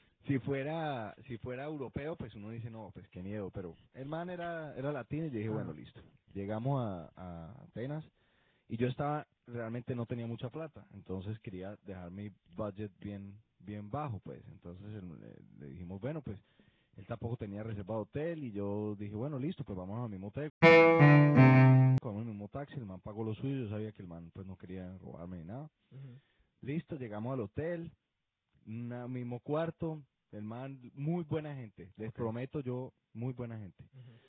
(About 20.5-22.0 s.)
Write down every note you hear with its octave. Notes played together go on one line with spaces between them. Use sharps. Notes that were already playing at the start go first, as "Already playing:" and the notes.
E3
D3
C3